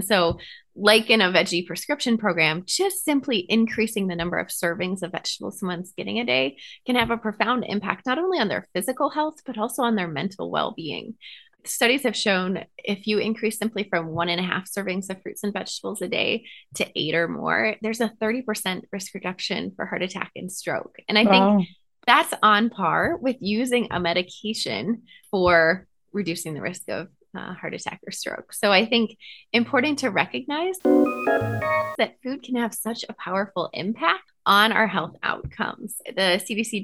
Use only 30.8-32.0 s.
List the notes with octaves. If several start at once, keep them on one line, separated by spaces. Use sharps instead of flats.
B3 D4 F#4 C5
D#6
C#4 G#4 A#4 E5 F5 G#5
A2
D#5 A#5 C#6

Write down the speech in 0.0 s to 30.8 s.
so, like in a veggie prescription program, just simply increasing the number of servings of vegetables someone's getting a day can have a profound impact not only on their physical health, but also on their mental well being studies have shown if you increase simply from one and a half servings of fruits and vegetables a day to eight or more, there's a 30% risk reduction for heart attack and stroke. And I wow. think that's on par with using a medication for reducing the risk of uh, heart attack or stroke. So I think important to recognize